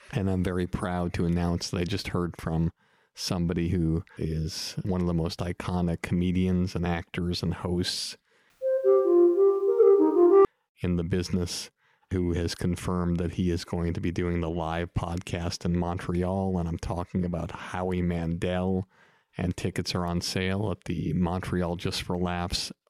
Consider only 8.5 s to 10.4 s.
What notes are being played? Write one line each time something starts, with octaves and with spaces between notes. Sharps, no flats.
C5
G4
F4
G4
A#4
A4
G4
D#4
F4
G4